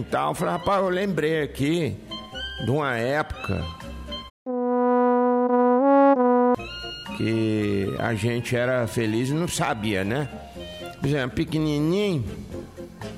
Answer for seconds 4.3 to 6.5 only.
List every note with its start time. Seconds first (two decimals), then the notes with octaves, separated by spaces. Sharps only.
4.48 B3
5.49 B3
5.82 C#4
6.16 B3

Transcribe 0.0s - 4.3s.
e tal. Eu falei, rapaz, eu lembrei aqui de uma época